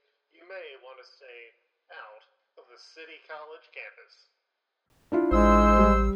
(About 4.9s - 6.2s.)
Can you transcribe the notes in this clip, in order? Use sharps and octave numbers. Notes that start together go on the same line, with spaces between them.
D4 E4 F4
A1 G#3 C5 E6
G3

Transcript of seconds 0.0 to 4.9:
you may want to stay out of the City College campus.